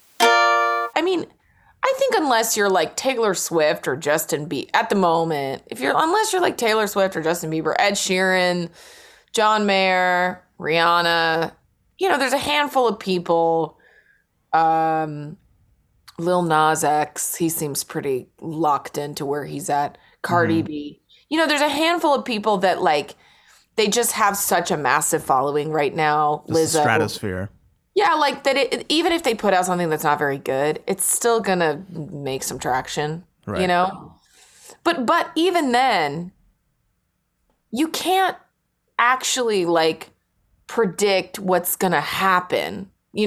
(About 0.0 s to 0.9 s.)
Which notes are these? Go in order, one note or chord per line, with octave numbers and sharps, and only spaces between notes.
F4 A#4 D5